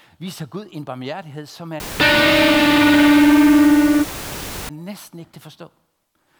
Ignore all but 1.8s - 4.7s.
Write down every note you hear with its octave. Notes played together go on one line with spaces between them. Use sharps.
D4 D#4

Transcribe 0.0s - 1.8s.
viser Gud en barmhjertighed, som er